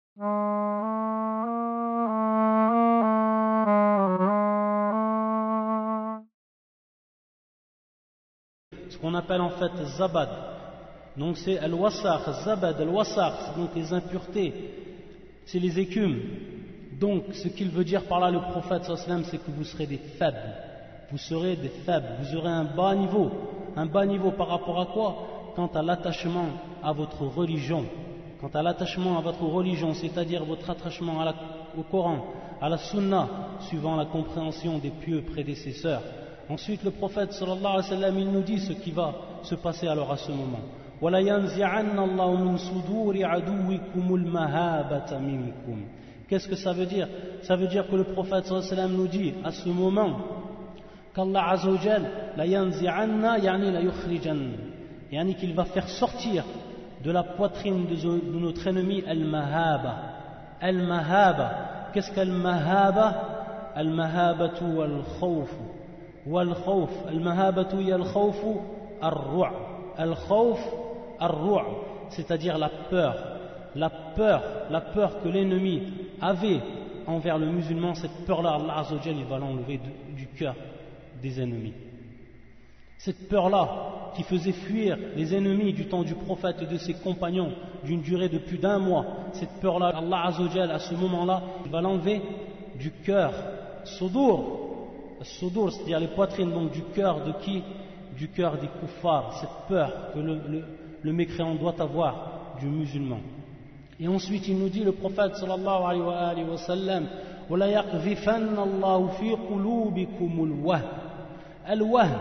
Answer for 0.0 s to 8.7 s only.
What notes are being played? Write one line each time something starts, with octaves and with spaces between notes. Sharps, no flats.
G#3
A3
A#3
A3
A#3
A3
G#3
G3
F#3
F#3
G#3
A3